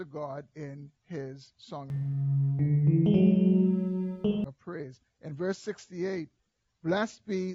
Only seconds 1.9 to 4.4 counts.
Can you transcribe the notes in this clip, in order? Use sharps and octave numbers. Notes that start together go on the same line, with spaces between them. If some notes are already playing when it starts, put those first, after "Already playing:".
Already playing: C#3
D3
E3
G#3
F#3
G#3